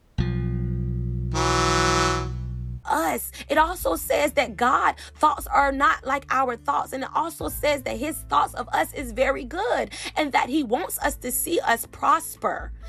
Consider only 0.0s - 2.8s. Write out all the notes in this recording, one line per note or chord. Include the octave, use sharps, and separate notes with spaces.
B1 F3
E3 F#3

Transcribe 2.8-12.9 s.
us. It also says that God thoughts are not like our thoughts. And it also says that his thoughts of us is very good and that he wants us to see us prosper.